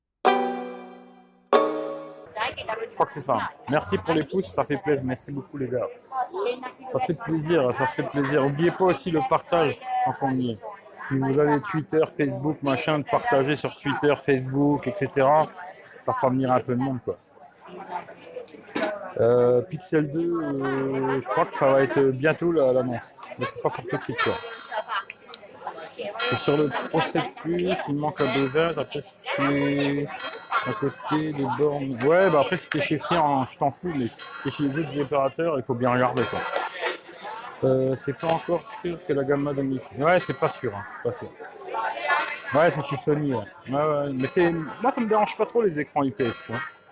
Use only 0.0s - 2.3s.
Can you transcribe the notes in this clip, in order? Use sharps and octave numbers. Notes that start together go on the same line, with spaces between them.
F#3 B3 G4
D#3 A4 C#5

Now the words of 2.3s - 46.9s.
Je crois que c'est ça. Merci pour les pouces, ça fait plaisir. Merci beaucoup, les gars. Ça fait plaisir, ça fait plaisir. N'oubliez pas aussi le partage quand on y est. Si vous avez Twitter, Facebook, machin, de partager sur Twitter, Facebook, etc., ça fera venir un peu de monde, quoi. Euh, Pixel 2, euh, je crois que ça va être bientôt l'annonce. Mais c'est pas pour tout quoi. Et sur le Pro 7 Plus, il manque un dosage. Après, si à côté des bornes. Ouais, bah après, si t'es chez Free, je t'en fous, mais si t'es chez les autres opérateurs, il faut bien regarder, quoi. Euh, c'est pas encore sûr que la gamme de Ouais, c'est pas sûr, hein, c'est pas sûr. Ouais, c'est chez Sony, ouais. ouais, Mais c'est, moi, ça me dérange pas trop les écrans IPS.